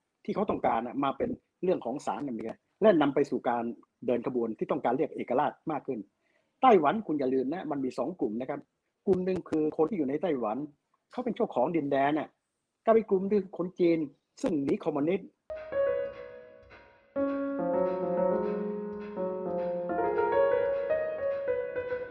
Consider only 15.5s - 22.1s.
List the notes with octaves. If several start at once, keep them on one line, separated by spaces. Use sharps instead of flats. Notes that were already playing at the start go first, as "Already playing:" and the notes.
Already playing: D#5
C#5
B4
C#4
F3
F#3
F3
F#3
G#3
F#3
F3
F4
A#4
G#4
A#4
C#5
B4
C#5
D#5
C#5
B4
B4
B4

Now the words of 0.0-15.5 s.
ที่เขาต้องการมาเป็นเรื่องของศาลอเมริกา และนำไปสู่การเดินขบวนที่ต้องการเรียกเอกราชมากขึ้นไต้หวันคุณอย่าลืมนะมันมีสองกลุ่มนะครับกลุ่มหนึ่งคือคนที่อยู่ในไต้หวันเขาเป็นเจ้าของดินแดนน่ะก็เป็นกลุ่มหนึ่งคนจีนซึ่งหนีคอมมิวนิสต์